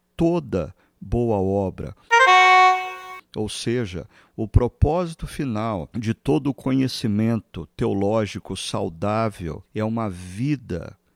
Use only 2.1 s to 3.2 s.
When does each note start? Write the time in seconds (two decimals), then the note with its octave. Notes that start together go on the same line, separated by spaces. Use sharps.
2.12 A#4
2.19 C5
2.27 F#4